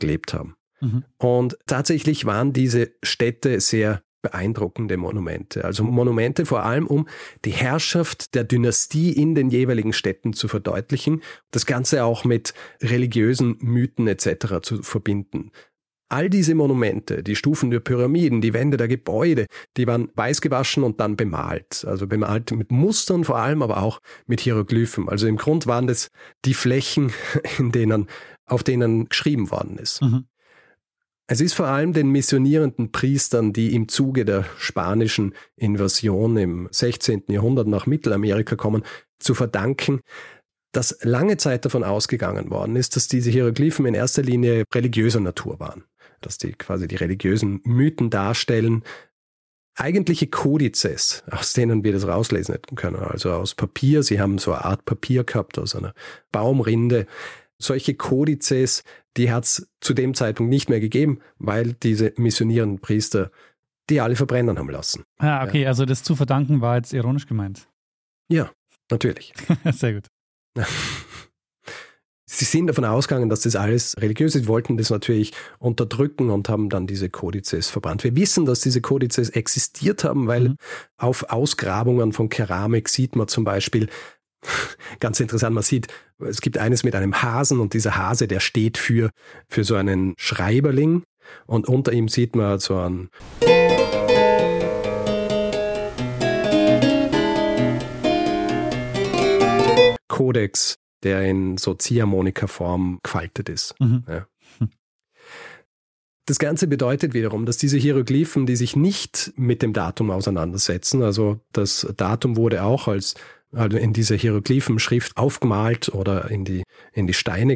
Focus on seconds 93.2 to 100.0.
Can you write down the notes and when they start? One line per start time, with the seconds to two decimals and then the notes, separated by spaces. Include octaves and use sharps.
93.42 A#4
93.46 F3 A4 B4
93.69 G#2 B4
93.78 A#4 C5
93.92 G#2
94.08 A4 B4
94.15 G#3
94.39 F3
94.60 G#2
94.84 G#2
95.07 G#3
95.30 G#3
95.53 G#3
95.75 B2
95.98 B2
96.20 G#3 E4 F#4
96.44 G#3
96.51 D#4 F4
96.67 B2
96.82 C#4 D#4
96.90 B2
97.12 G#3 D4 E4
97.36 G#3
97.57 B2
97.80 B2
98.04 G#3 D#4 F4
98.26 G#3
98.49 B2
98.72 B2
98.94 G3 G4
99.04 F#4
99.13 F4
99.18 G3 E4 F#4
99.40 A#2 F4 G4
99.59 A4
99.64 A#2 A#4
99.77 B4